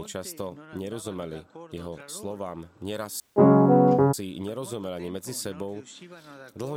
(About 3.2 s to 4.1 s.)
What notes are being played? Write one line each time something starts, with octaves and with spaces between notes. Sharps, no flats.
C#3 F#3 G#3 C#4
B3
C#3